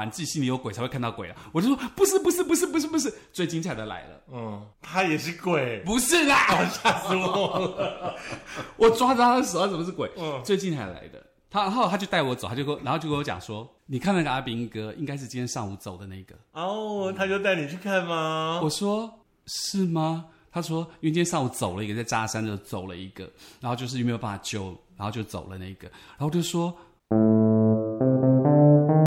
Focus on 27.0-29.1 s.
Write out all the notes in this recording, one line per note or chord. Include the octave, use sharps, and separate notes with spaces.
A2
C3
C3
D3
D#3